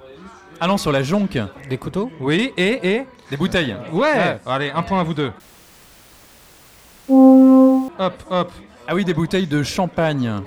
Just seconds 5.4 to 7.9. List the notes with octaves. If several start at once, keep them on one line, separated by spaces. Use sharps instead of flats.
C4